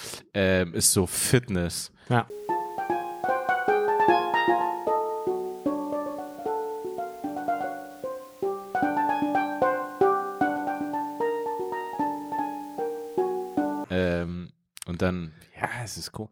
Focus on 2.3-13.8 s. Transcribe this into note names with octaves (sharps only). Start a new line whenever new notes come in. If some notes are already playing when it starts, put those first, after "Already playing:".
Already playing: G#4
F4 A5
G5
F4 G#5
F#5
C5 G5
F#5
G#4 G5
A5
A5
F4 G#5
A#5
F4 G#5
A5
A4 D#5
F#4
D4 C#5
D5
C#5
F#5
F5
A4 F#5
F#4
F5
D4 G5
F#5
F5
C#5 F#5
C5
G4
F#5
D4 G5
A5
G#5
D4
G5
C5 F#5
G4 F#5
D4 F#5
F#5
G5
D4
A5
A#4 A#5
A5
F#4
A#5
G#5
D4 A5
A5
D4 G#5
A#4 G5
F#4 G#5
D4 F#5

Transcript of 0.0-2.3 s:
ähm, ist so Fitness. Ja.